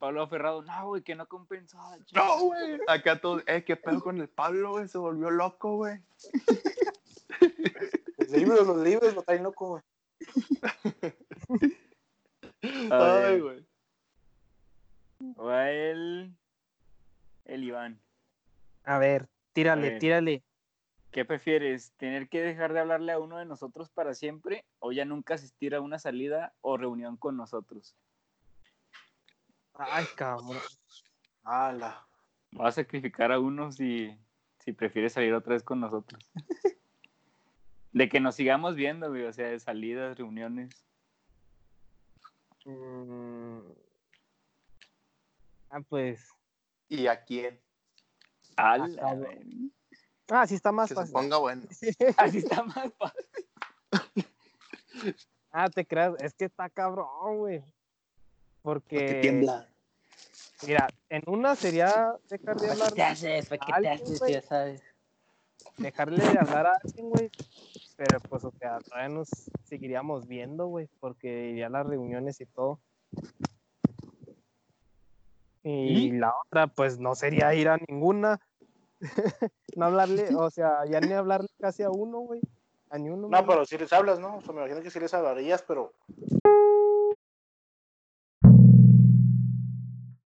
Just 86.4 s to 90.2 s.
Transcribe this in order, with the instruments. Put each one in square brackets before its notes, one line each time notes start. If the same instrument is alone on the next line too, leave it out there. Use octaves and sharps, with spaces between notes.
[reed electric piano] G#4
[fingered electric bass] B2 E3 F#3 A3